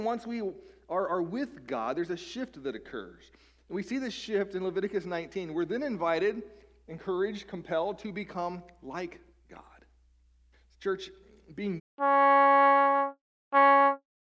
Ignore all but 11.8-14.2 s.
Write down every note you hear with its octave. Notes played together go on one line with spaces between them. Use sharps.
C#4
C#4